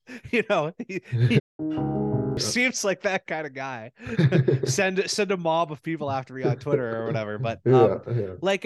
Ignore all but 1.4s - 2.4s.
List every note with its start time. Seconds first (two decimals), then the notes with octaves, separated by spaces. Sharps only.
1.59 D#3
1.77 C#2
1.95 G#3
2.12 C3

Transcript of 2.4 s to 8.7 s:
Yeah. seems like that kind of guy send send a mob of people after me on Twitter or whatever. But um, yeah. like